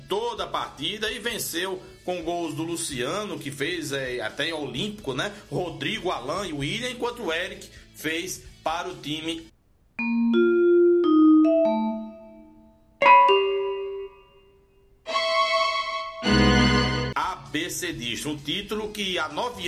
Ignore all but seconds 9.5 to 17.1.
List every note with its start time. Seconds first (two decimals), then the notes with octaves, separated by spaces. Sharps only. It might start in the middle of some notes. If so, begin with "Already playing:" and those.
9.99 A#3
10.34 F4
11.04 D#4
11.45 E5
11.65 A3
13.02 C#5 B5 C7
13.29 G4 F7
15.08 E5 C6 C#6
16.24 C2 G#3 B3 D#4 C6 F#6